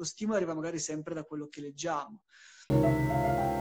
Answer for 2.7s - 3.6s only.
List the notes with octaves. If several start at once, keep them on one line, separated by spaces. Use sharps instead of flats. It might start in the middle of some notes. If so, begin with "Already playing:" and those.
Already playing: C#2 C3 D#3 C#5
E5
F5
F5
G5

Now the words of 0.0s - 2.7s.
stimolo arriva magari sempre da quello che leggiamo.